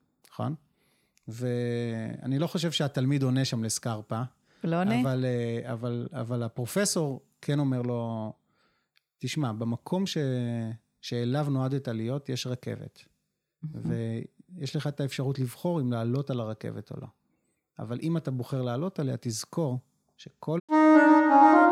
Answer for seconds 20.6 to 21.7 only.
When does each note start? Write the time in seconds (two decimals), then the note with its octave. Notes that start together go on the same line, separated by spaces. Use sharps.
20.71 D#4
20.94 D4
21.06 D#4
21.29 C#4
21.40 D#4
21.52 F4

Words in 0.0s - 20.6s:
נכון? ואני לא חושב שהתלמיד עונה שם לסקרפה, לא עונה? אבל, אה, אבל, אבל הפרופסור כן אומר לו, תשמע, במקום ש, שאליו נועדת להיות, יש רכבת. ויש לך את האפשרות לבחור אם לעלות על הרכבת או לא. אבל אם אתה בוחר לעלות עליה, תזכור שכל